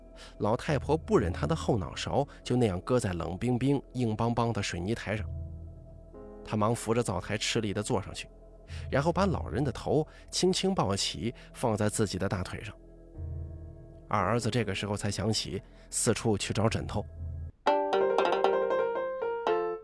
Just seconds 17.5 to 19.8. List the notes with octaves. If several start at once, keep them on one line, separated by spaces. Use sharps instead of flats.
D4 G4
G3 A#4
C5
A#4
G3 C5
F3 A#4
G3
C5
G3 A#4
C5
A#4
C5
A#4
C5
A#4
F3 A4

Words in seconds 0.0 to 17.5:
老太婆不忍他的后脑勺就那样搁在冷冰冰、硬邦邦的水泥台上。他忙扶着灶台，吃力地坐上去，然后把老人的头轻轻抱起，放在自己的大腿上。二儿子这个时候才想起四处去找枕头，